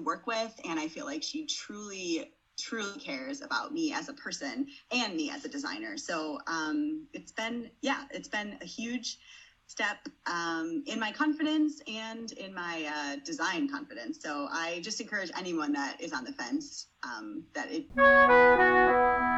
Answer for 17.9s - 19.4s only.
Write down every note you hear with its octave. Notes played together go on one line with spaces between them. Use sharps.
B3 C#5
E3 B4
B3 F#4
B3 E4
B3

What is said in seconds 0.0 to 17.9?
work with, and I feel like she truly, truly cares about me as a person and me as a designer. So um, it's been, yeah, it's been a huge step um, in my confidence and in my uh, design confidence. So I just encourage anyone that is on the fence um, that it,